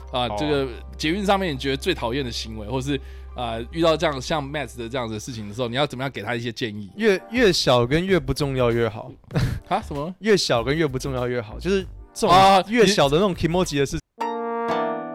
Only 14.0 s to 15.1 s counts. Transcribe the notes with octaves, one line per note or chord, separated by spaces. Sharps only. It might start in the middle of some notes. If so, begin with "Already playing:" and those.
A#3 D4 A4 A#5
E3 B3 D4 E4 A5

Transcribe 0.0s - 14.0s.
啊、这个捷运上面你觉得最讨厌的行为，或是 啊、遇到这样像 Matt 的这样子的事情的时候，你要怎么样给他一些建议越越小跟越不重要越好，啊？什么？越小跟越不重要越好，就是这啊种越小的那种 emoji 的事情。